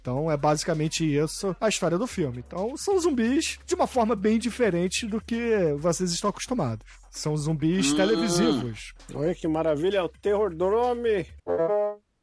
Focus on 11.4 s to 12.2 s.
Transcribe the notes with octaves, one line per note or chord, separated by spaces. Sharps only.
F2
E3
G#3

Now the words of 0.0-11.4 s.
Então é basicamente isso a história do filme. Então são zumbis de uma forma bem diferente do que vocês estão acostumados. São zumbis hum. televisivos. Olha que maravilha, é o Terror Drome.